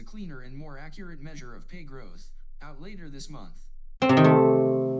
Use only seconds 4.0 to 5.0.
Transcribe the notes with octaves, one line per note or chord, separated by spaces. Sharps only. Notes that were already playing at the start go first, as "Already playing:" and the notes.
C4
C3
D#3
A3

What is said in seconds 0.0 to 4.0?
a cleaner and more accurate measure of pay growth, out later this month.